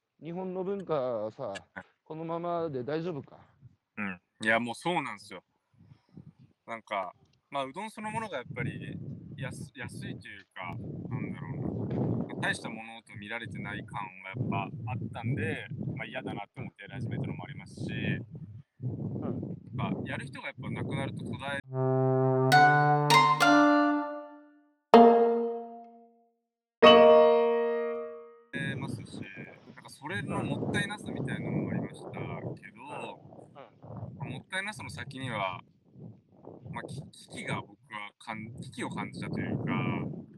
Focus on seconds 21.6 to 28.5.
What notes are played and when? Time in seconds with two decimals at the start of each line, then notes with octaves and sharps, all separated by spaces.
21.66 C3
22.52 D3 F#5
23.10 A#5 C6
23.40 D4 D5 F5
24.94 A#3
26.82 A#3 D#5 C#6 E7 F#7